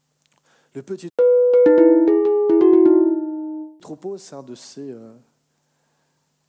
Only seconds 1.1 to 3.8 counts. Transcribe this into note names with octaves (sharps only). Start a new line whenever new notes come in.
B4
B4
D#4
E4
G#4
G#4
E4
F#4
E4
D#4